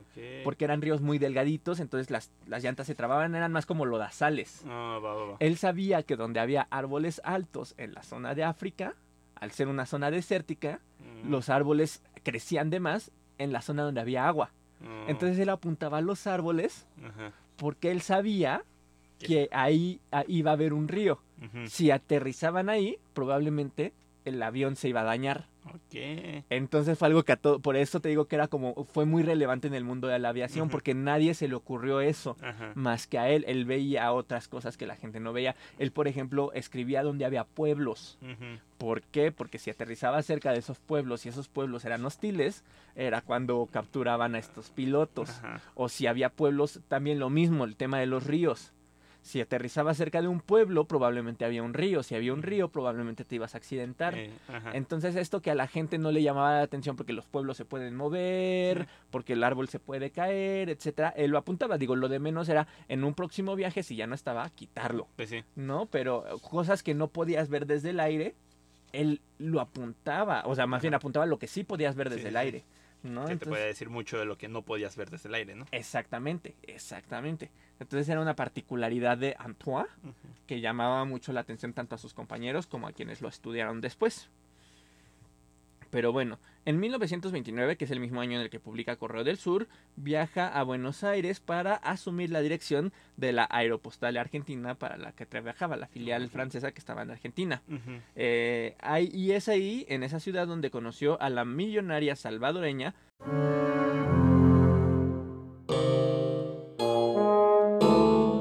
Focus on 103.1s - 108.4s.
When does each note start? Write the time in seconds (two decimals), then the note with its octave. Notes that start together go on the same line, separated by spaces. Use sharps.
103.24 D3 C#4
104.07 F2 C3
105.69 D#2 C3
106.80 A#2 G#4
107.15 G#3
107.81 D2 E3 G#3 A4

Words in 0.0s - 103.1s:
Porque eran ríos muy delgaditos, entonces las, las llantas se trababan, eran más como lodazales. Ah, Él sabía que donde había árboles altos en la zona de África, al ser una zona desértica, los árboles crecían de más en la zona donde había agua. Entonces él apuntaba a los árboles porque él sabía que ahí, iba a haber un río. Si aterrizaban ahí, probablemente el avión se iba a dañar. Entonces fue algo que a todo, por eso te digo que era como, fue muy relevante en el mundo de la aviación, porque nadie se le ocurrió eso, más que a él. Él veía otras cosas que la gente no veía. Él, por ejemplo, escribía donde había pueblos. ¿Por qué? Porque si aterrizaba cerca de esos pueblos y esos pueblos eran hostiles, era cuando capturaban a estos pilotos. O si había pueblos, también lo mismo, el tema de los ríos si aterrizaba cerca de un pueblo, probablemente había un río. Si había un río, probablemente te ibas a accidentar. Entonces, esto que a la gente no le llamaba la atención porque los pueblos se pueden mover, porque el árbol se puede caer, etcétera, él lo apuntaba. Digo, lo de menos era en un próximo viaje, si ya no estaba, quitarlo. Pues ¿No? Pero cosas que no podías ver desde el aire, él lo apuntaba. O sea, más bien apuntaba lo que sí podías ver desde el aire. ¿No? Que te puede decir mucho de lo que no podías ver desde el aire, ¿no? Exactamente, exactamente. Entonces era una particularidad de Antoine que llamaba mucho la atención tanto a sus compañeros como a quienes lo estudiaron después. Pero bueno, en 1929, que es el mismo año en el que publica Correo del Sur, viaja a Buenos Aires para asumir la dirección de la Aeropostal Argentina para la que trabajaba, la filial francesa que estaba en Argentina. Eh, y es ahí, en esa ciudad, donde conoció a la millonaria salvadoreña